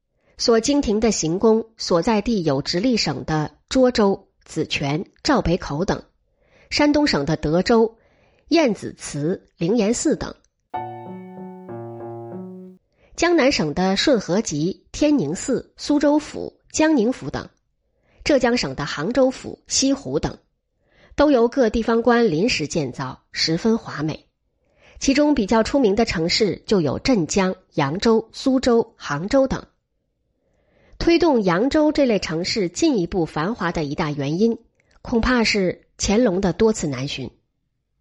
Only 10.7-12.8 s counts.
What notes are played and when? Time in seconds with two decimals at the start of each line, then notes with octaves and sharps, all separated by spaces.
10.74 A#2 F#5 A5
11.06 F#3
11.37 F#3
11.69 A#2
12.00 A#2
12.32 F#3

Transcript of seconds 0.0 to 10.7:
所经停的行宫所在地有直隶省的涿州、紫泉、赵北口等，山东省的德州、燕子祠、灵岩寺等，